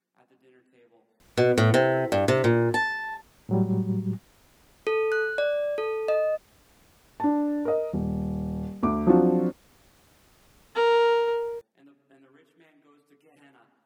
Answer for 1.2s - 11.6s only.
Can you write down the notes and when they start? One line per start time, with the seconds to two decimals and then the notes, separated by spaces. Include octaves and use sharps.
1.37 B2
1.58 A2
1.74 C3
2.12 G2
2.28 C3
2.44 A#2
2.74 A5
3.49 A2 F#3 G3
4.87 A4
5.12 F#6
5.38 D5
5.78 A4
6.08 D#5
7.20 D4 A5
7.65 A#4 D#5
7.93 D#1
8.83 D2 D6
9.07 F3 F#3 C4 D4 F4 F#4
10.76 A#4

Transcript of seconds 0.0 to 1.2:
at the dinner table.